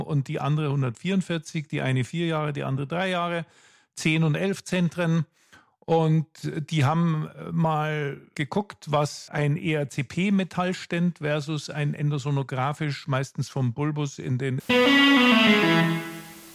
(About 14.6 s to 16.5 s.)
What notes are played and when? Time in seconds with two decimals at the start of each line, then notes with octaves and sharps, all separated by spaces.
14.70 B3
14.86 C#4
15.17 B3
15.32 A3
15.47 G#3
15.63 E3